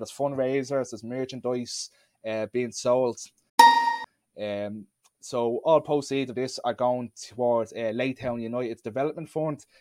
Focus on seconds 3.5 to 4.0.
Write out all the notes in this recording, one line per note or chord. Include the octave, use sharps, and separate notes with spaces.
A#5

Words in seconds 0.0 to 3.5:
There's fundraisers, there's merchandise uh, being sold.